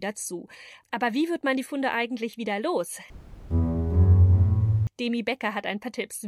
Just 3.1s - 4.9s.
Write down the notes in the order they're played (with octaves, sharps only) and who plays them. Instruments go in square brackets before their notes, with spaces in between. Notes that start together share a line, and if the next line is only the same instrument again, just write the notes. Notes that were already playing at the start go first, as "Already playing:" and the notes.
[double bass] E2
F#2
A2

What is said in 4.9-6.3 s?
Demi Becker hat ein paar Tipps.